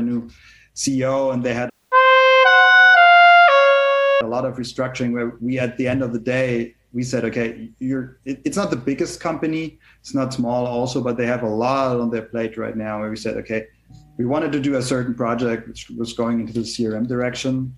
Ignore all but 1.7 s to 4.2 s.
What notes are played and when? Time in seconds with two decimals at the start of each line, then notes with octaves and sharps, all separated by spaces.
1.94 C5
2.45 F#5
2.96 F5
3.48 C#5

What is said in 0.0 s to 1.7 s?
new CEO, and they had